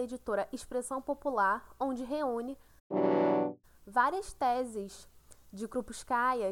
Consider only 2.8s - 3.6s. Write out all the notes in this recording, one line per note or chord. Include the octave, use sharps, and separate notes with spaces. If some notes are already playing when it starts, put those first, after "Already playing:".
G2 B2 E3 F#3 G3 D4